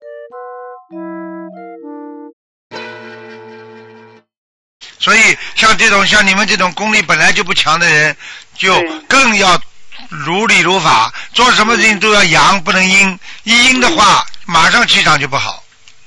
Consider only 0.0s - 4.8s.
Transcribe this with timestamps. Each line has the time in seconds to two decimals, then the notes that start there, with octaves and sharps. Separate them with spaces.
0.02 A#4 D5
0.31 B4 F#5 C6 E6
0.91 F#3 E4 D#5 E5
1.54 E4 A#4 F5
1.82 D4
2.71 A2 A4 B4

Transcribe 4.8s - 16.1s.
所以像这种像你们这种功力本来就不强的人，就更要如理如法，做什么事情都要阳，不能阴。一阴的话，马上气场就不好，